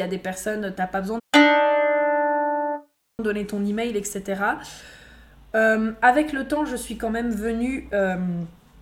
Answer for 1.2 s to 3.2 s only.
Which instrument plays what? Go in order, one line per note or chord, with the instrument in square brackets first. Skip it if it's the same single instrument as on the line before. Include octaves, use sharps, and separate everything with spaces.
[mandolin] D4 D#4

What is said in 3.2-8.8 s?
de donner ton email, etc. Euh, avec le temps, je suis quand même venue euh,